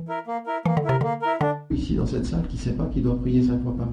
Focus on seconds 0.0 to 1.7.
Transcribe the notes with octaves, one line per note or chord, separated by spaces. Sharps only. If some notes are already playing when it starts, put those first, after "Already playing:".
Already playing: E3
E4 A#4
A#3
E4 A#4
E3 A#3
D3
C3 E4 A#4
D3 A#3
E4 A#4
D3 D4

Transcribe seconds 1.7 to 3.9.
ici dans cette salle qui ne sait pas qu'il doit prier cinq fois par